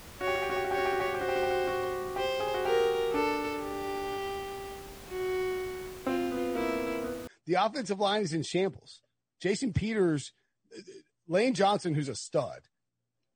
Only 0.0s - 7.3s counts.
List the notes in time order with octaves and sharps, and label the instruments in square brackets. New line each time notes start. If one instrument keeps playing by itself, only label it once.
[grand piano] F#4 [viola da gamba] C#5
[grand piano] G4
F#4
G4
F#4
G4
F#4
[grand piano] G4 [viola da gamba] C#5
[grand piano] F#4
G4
F#4
G4
F#4
G4
[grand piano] F#4 [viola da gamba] C5
[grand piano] G4
F#4
G4
F#4
F#4
[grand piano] G4 [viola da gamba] C5
[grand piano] G#4
F#4
[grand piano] G4 [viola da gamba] A#4
[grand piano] D4 [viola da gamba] A4
[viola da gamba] G4
F#4
[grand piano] C4 [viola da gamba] F4
[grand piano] B3
[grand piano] A#3 [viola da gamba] E4
[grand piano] B3